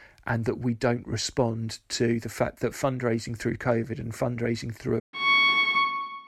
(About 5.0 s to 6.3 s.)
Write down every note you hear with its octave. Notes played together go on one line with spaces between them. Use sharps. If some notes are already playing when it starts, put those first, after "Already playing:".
C#6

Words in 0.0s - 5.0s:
and that we don't respond to the fact that fundraising through COVID and fundraising through